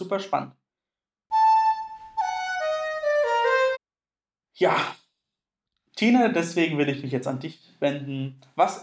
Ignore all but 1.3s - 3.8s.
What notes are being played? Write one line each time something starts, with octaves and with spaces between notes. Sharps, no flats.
A5
A5
F#5
D#5
D5
A#4
C5